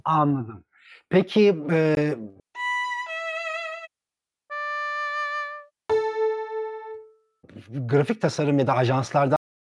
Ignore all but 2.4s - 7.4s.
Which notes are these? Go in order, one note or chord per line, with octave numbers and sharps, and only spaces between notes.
B5
E5
D5
A4